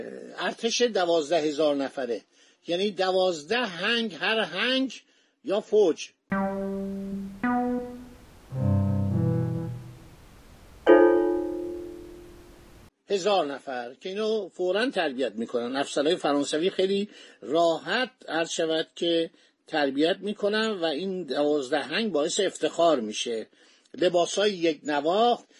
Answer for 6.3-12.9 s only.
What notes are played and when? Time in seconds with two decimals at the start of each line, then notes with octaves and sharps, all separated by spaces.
6.32 G3
7.43 B3
8.52 G2 C3
9.07 B2 E3
10.86 D#4 F4 A4 C5 C#5 G#5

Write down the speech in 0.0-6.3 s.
ارتش دوازده هزار نفره. یعنی دوازده هنگ هر هنگ یا فوج